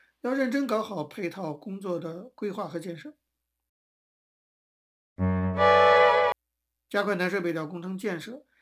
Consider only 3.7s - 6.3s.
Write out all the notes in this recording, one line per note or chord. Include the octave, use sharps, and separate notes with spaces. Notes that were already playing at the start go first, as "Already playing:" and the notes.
F#2
A4 B4 C#5 D5 E5 G#5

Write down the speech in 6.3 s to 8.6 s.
加快南水北调工程建设。